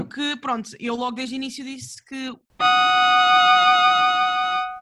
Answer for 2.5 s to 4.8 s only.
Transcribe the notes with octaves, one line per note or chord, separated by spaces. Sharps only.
F#5 D#6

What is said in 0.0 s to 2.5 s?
O que, pronto, eu logo desde o início disse que